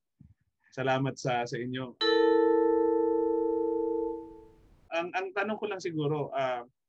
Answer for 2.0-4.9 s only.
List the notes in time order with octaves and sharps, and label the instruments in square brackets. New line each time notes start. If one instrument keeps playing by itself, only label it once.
[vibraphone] E4 A4 A#4 A5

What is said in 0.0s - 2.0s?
Salamat sa sa inyo.